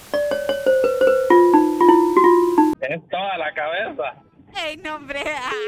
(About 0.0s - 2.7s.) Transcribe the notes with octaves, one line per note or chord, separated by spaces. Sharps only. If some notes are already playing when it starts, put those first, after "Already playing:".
D5
C#5
C#5
C5
B4
C5
B4
F4
D#4
F4
E4
F#4
F4
D#4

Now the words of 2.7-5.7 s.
es toda la cabeza. ¡Ey, no, hombre! Ah,